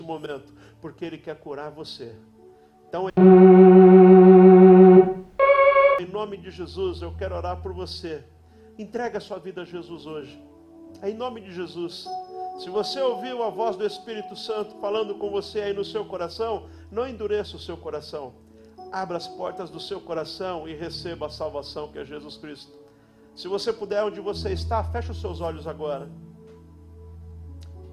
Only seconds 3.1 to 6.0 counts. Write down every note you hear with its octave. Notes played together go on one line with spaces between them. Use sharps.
F#3
C#5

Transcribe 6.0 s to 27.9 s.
em nome de Jesus, eu quero orar por você. Entrega a sua vida a Jesus hoje. Em nome de Jesus. Se você ouviu a voz do Espírito Santo falando com você aí no seu coração, não endureça o seu coração. Abra as portas do seu coração e receba a salvação que é Jesus Cristo. Se você puder, onde você está, feche os seus olhos agora.